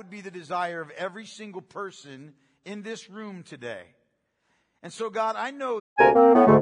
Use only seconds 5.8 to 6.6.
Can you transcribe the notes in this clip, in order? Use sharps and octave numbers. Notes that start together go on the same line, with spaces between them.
D2 C3 A#3 A#4 G#5
A#3 C4
A2 B3
D2 G#2 D3 A3